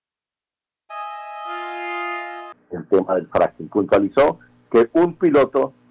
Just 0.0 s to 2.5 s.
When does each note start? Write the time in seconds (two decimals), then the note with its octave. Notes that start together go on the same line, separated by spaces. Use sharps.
0.90 D#5 E5 G#5
1.48 F4